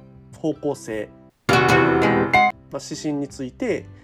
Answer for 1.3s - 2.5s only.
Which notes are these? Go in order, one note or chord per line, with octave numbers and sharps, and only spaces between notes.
F1 D#3 F4 F#4
E2 C3 F#4
B2 G#3 G4
G#3 F#5 C7